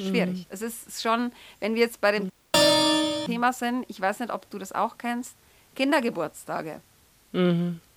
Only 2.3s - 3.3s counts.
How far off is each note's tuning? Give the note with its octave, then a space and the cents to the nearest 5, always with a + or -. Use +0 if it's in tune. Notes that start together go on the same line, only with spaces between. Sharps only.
D#4 -5 D5 +5